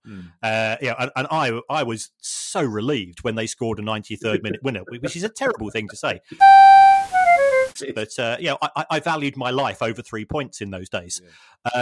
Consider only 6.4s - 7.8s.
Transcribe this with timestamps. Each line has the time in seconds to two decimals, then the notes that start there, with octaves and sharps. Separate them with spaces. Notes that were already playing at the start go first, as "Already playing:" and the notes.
Already playing: G5
7.13 F#5
7.25 F5
7.38 C#5
7.51 C5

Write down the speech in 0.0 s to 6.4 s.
Mm. Uh, yeah, and, and, I I was so relieved when they scored a 93rd minute winner, which is a terrible thing to say,